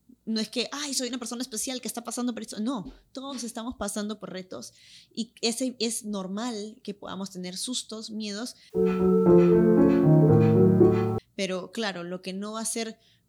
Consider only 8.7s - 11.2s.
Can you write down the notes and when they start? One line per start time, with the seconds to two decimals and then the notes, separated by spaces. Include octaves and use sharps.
8.74 F#3 A4
8.99 F#3
9.26 F3
9.52 A3
9.77 C#4
10.03 D#3
10.22 A4
10.28 A2 A#4
10.55 F#3
10.80 F#4 A4